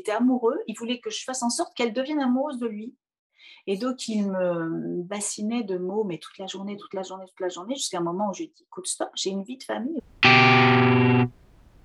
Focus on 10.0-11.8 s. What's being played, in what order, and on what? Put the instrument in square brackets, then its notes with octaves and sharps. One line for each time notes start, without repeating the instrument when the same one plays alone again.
[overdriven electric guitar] B2 G4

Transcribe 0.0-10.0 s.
était amoureux, il voulait que je fasse en sorte qu'elle devienne amoureuse de lui. Et donc il me bassinait de mots, mais toute la journée, toute la journée, toute la journée, jusqu'à un moment où j'ai dit, écoute, stop, j'ai une vie de famille